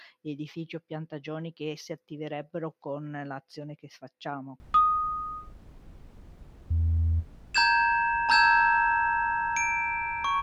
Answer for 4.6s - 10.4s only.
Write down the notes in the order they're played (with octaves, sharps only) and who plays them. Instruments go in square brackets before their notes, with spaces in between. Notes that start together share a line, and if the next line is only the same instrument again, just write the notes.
[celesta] D#6
[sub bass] E2
[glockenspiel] A#5 G6 G#6 E7
A5 A#5 E6 G6 G#6 E7
D7
C#6